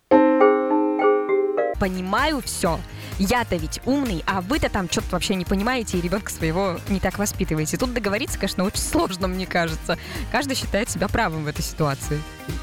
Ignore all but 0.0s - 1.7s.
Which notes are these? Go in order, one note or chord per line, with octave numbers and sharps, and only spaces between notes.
C4 D#4
G#4 C5 G5
D#4
G#4 C5 G5
G4
A#4 D5 F5